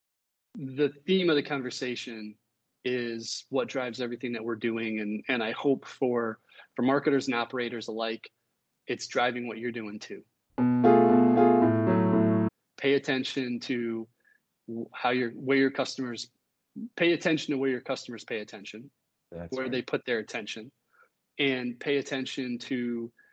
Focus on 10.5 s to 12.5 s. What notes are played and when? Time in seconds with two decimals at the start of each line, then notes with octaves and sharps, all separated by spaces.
10.58 B2
10.84 A3 F4 G#4
11.10 B2
11.36 A3 F4 G#4
11.62 A2
11.87 F#3 A3
12.13 A2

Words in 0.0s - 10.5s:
the theme of the conversation is what drives everything that we're doing, and and I hope for for marketers and operators alike, it's driving what you're doing too.